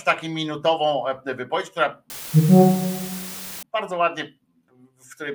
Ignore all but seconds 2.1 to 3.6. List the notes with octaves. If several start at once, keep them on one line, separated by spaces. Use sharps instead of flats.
D#3
F#3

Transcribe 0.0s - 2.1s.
takim minutową wypowiedź, która